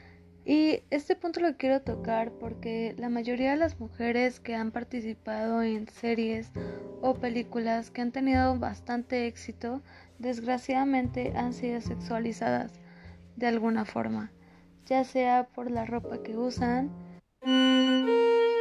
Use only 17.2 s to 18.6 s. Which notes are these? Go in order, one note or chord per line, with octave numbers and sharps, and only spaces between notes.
C4 F#6
A#4